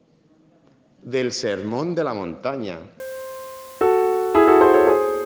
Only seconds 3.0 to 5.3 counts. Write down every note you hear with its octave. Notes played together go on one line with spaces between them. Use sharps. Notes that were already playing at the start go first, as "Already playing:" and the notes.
Already playing: C5
F#4 A4
E4 G#4
F#4 A4
G#4 C5
A4 C#5
G#4 C5